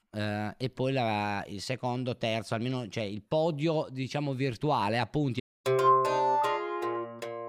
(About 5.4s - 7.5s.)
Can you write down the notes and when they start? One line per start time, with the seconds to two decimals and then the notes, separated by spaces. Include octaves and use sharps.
5.66 C3
5.79 F4
6.05 D4 D#4
6.44 G#3 F4
6.82 A#2
7.22 A#2